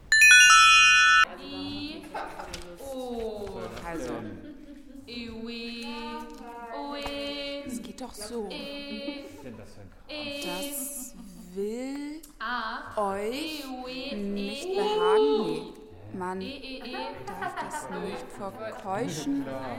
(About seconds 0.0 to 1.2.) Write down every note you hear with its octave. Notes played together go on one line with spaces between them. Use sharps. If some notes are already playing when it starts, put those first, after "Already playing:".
A6
D#7
F#6
F7
E6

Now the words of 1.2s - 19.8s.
I, O. Also, es geht doch so. E, E. Das will A, euch EU, nicht behagen. Nee. Man darf das nicht vor keuschen